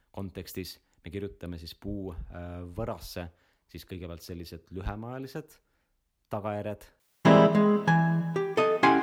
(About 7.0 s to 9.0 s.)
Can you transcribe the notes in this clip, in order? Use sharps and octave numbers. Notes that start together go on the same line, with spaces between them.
E3 G3 G#3 A#3 C4 E4
G#3
E3 G#5
G4
A4 D#5
C#4 E4 G4 F#5 G#5 C6